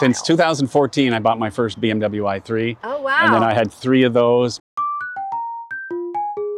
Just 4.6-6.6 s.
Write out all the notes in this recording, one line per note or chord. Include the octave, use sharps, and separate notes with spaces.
D6
F#6
G5
A#5
G6
F4
G#5
G#4